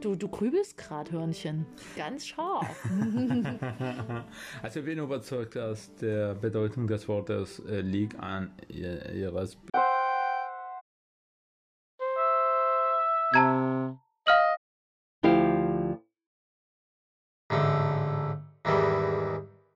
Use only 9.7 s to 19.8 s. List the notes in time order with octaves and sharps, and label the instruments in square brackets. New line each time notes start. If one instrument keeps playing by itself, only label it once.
[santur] C5 E5 F#5 [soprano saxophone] G5
[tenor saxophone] C5
[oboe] E5
[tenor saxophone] C3 [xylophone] A5 A#5 G#6
[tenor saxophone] D#5 [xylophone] F5 F6 F#7
[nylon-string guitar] D2 F3 E4 G4 F5
[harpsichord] A1 G#2 D3 A3
E2 G#2 D#3 E3 G3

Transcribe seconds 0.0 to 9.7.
du, du grübelst gerade, Hörnchen. Ganz scharf. also ich bin überzeugt, dass der Bedeutung des Wortes äh, liegt an ihres